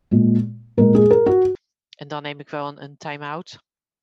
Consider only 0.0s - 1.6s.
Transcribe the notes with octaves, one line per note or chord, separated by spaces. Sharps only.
A#2 G#3
A#2 G#3 A#4
G#4
A#4
F#4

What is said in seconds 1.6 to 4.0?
en dan neem ik wel een, een time-out.